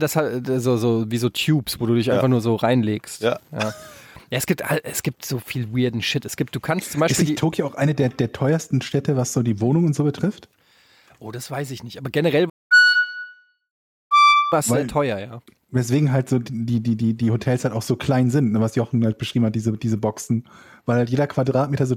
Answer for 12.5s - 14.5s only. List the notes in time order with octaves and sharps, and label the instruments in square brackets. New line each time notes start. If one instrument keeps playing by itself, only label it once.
[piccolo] F#6
D6